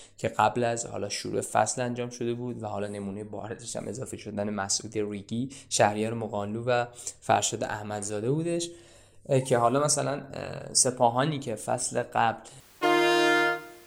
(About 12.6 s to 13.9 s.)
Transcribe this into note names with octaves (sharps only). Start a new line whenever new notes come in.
D#3 D#4 F4